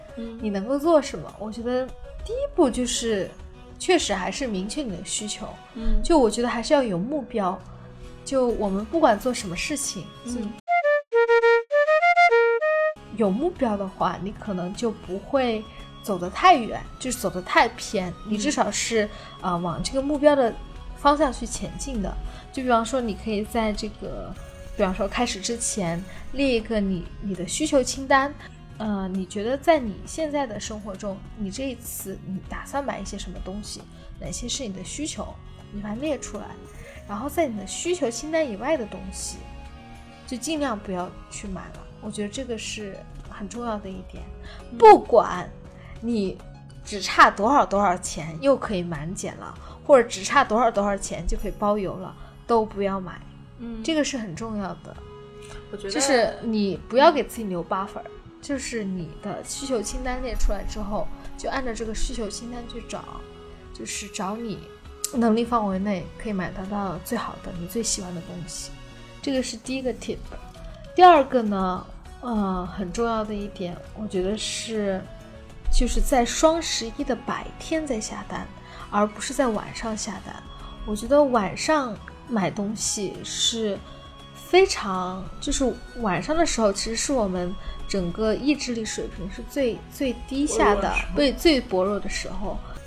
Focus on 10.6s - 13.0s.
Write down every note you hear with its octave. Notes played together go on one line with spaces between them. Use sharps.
F5
D5
A#4
A#4
A#4
D5
D#5
F5
F5
A#4
D#5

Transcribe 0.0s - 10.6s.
嗯你能够做什么？我觉得第一步就是，确实还是明确你的需求。嗯就我觉得还是要有目标。就我们不管做什么事情，嗯就